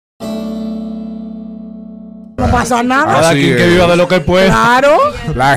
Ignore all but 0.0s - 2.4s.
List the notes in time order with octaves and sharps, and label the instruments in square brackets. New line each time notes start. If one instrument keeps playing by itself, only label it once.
[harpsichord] B1 A3 D4 E4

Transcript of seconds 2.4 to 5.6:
no pasa nada. Cada quien que viva de lo que puede. Claro. La